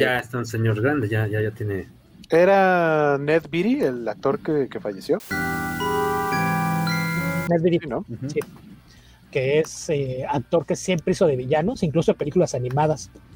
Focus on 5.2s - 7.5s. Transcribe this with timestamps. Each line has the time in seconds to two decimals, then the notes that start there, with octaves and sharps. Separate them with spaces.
5.31 D#1 E2 G2 G4 F6 F#6 B6
5.80 G4 G#4 B5
6.32 G#2 C3 E3 G#6 D7
6.87 F6 B6 C7
7.16 F#1 F3 C#4